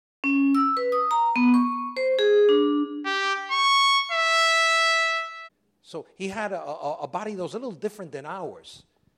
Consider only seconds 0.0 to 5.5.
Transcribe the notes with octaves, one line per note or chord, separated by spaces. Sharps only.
C#4
E6
B4
D#6
A#5
B3
C#6
C5
G#4
D4
G4
C#6
E5